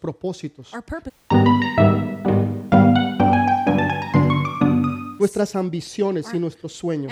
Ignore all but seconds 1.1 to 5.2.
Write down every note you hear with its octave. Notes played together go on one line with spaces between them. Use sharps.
G#2 D#3 G3 B3 A#5
B5
A#5
G#2 D#3 G3 B3 E5
G#2 D#3 G3 B3
G#2 D#3 G3 B3 F5
F#5
G2 D3 F#3 B3 D4 G5
G#5
G5
G2 D3 F#3 B3 D4 G#5
A5
G#5
A#5
G2 D3 F#3 B3 D4 C6
C#6
D6
G2 D3 F#3 B3 D4 D#6
D#6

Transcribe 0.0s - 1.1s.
propósitos, Our purpose.